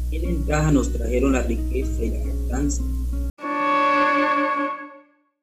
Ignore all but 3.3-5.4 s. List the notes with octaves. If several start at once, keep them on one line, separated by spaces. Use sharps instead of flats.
D4 C#5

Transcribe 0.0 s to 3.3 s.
¿Qué ventaja nos trajeron la riqueza y la jactancia?